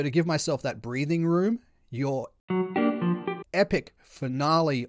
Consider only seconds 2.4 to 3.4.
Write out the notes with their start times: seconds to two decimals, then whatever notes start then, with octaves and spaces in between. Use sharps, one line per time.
2.50 F#3
2.76 A#3 D4 G4
3.02 F3
3.27 G4